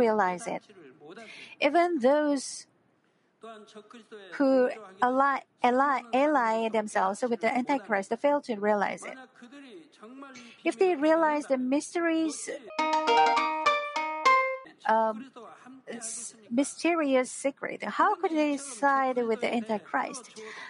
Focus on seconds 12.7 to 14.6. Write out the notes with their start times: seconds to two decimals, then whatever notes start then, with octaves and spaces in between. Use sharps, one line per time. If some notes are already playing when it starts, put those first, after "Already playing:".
Already playing: D#5
12.79 D#4
12.93 A#5
13.07 A#4 F5
13.17 G5
13.26 F5
13.36 D#4 D6
13.66 D5 D6
13.96 D#4
14.25 C5 C6